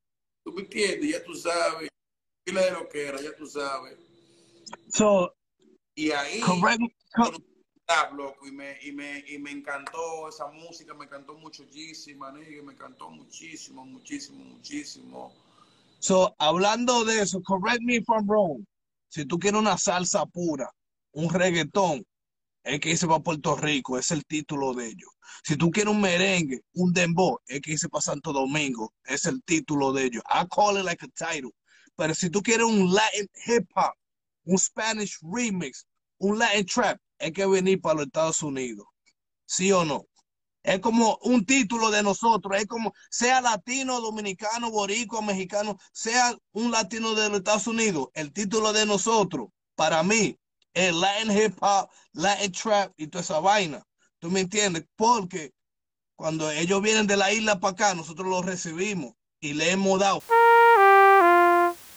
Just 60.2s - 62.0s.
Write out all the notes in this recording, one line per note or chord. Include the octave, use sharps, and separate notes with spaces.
A#4
G4
F4